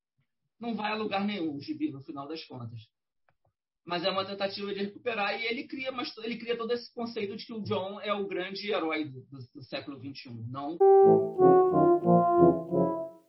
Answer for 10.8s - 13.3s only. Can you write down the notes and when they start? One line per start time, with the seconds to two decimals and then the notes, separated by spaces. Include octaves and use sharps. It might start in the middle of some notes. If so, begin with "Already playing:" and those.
Already playing: G4
11.05 A2 E3
11.38 F2 C#3 E3 F#4
11.71 F#2 D#3 F4
12.05 A#2 F3 F4
12.38 F2 C#3 E3
12.71 F#2 C#3 F3 E4